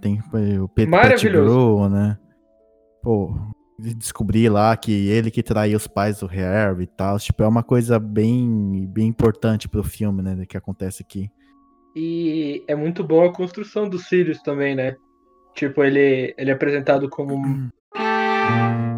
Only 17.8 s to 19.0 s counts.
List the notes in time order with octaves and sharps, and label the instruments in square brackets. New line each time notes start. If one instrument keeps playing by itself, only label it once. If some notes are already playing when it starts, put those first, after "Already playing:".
[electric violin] A3 A4 [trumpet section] G4
[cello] A#2